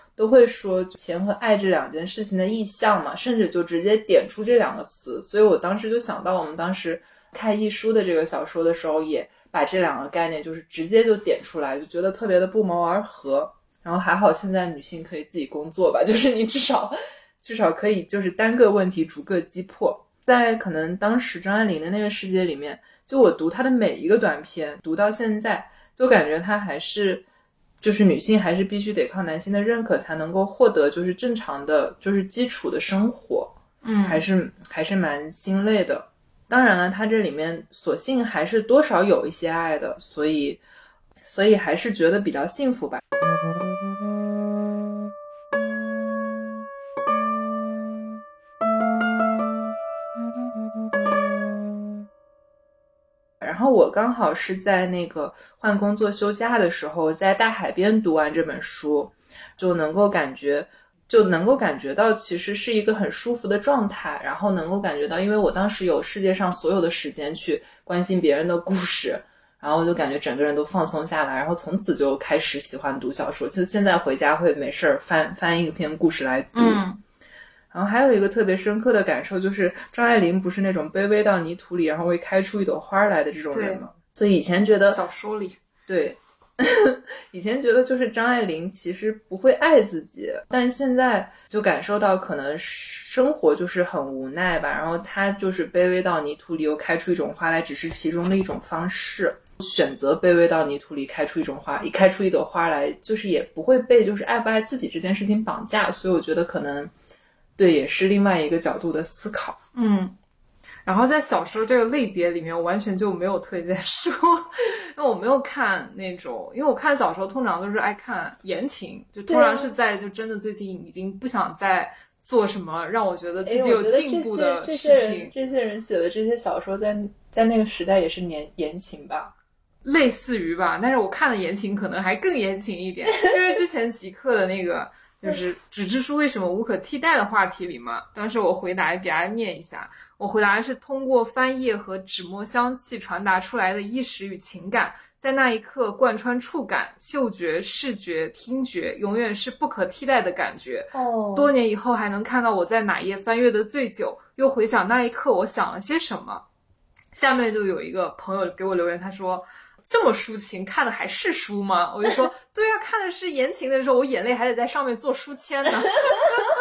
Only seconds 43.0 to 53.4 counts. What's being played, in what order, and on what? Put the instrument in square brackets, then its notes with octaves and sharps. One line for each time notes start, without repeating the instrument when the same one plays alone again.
[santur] C#5
[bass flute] E3 [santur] D5
[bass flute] E3
F3
[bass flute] F#3 [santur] D5
[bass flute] G3
G#3
[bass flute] A3 [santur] C#5
[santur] C#5
[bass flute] A3 [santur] D5
[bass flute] A3 [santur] E5
[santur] F5
F5
E5
D5
[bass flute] A#3
B3
A3
A3
[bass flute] G#3 [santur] C#5
[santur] D5
C#5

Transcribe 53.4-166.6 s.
然后我刚好是在那个换工作休假的时候，在大海边读完这本书，就能够感觉，就能够感觉到其实是一个很舒服的状态。然后能够感觉到，因为我当时有世界上所有的时间去关心别人的故事。然后我就感觉整个人都放松下来，然后从此就开始喜欢读小说。就现在回家会没事儿翻翻一篇故事来读。然后还有一个特别深刻的感受就是，张爱玲不是那种卑微到泥土里，然后会开出一朵花来的这种人吗？所以以前觉得小说里对，以前觉得就是张爱玲其实不会爱自己，但是现在就感受到可能生活就是很无奈吧。然后她就是卑微到泥土里又开出一种花来，只是其中的一种方式。选择卑微到泥土里开出一种花，一开出一朵花来，就是也不会被就是爱不爱自己这件事情绑架，所以我觉得可能，对，也是另外一个角度的思考。嗯，然后在小说这个类别里面，我完全就没有推荐书，因为我没有看那种，因为我看小说通常都是爱看言情，就通常是在就真的最近已经不想再做什么让我觉得自己有进步的事情。这些人写的这些小说，在在那个时代也是言言情吧。类似于吧，但是我看的言情可能还更言情一点，因为之前极客的那个就是纸质书为什么无可替代的话题里嘛，当时我回答给大家念一下，我回答是通过翻页和纸墨香气传达出来的意识与情感，在那一刻贯穿触感、嗅觉、视觉、听觉，永远是不可替代的感觉。哦，多年以后还能看到我在哪页翻阅的最久，又回想那一刻我想了些什么。下面就有一个朋友给我留言，他说。这么抒情，看的还是书吗？我就说，对啊，看的是言情的时候，我眼泪还得在上面做书签呢。